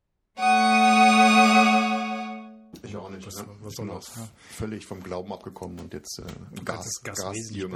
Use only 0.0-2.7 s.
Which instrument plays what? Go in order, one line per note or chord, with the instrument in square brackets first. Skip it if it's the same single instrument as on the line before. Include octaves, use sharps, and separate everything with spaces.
[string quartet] A3 C#5 F#5 D#6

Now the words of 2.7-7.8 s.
Ich auch nicht. Was, ne? was soll das? Ja. völlig vom Glauben abgekommen und jetzt äh, Du Gas, kannst das Gas wesentlich Gasjünger.